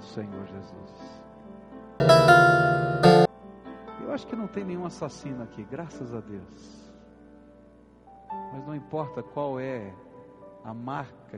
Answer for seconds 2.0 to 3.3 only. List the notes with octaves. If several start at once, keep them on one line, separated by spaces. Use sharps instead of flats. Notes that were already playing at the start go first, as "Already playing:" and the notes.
Already playing: D#2 C#3 E3
E4
F4
D3 F3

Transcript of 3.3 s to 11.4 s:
Eu acho que não tem nenhum assassino aqui, graças a Deus. Mas não importa qual é a marca